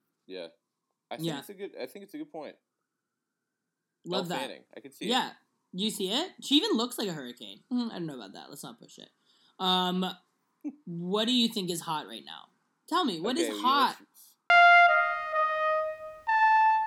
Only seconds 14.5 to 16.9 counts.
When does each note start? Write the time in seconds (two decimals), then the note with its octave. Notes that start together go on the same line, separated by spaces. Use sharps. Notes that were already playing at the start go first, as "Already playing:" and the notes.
Already playing: F5
14.88 D#5
15.34 D#5
16.28 A5